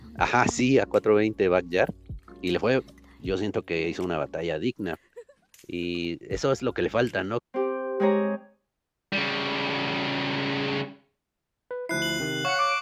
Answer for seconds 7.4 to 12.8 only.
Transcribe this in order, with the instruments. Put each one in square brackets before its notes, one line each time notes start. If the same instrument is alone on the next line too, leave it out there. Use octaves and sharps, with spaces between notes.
[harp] C4 G4
G#3 G4 G#4 C#5 A#5
[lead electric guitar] C#3 G3
[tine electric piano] B4
[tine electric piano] D2 F3 E4 [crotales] F#6 C7
[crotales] F#7
[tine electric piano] C3 D#3 F#6
[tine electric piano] C#5 F5 [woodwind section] F#5 [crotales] C#6
[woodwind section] D6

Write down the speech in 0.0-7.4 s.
ajá, sí, a 420 backyard, y le fue, yo siento que hizo una batalla digna. Y eso es lo que le falta, ¿no?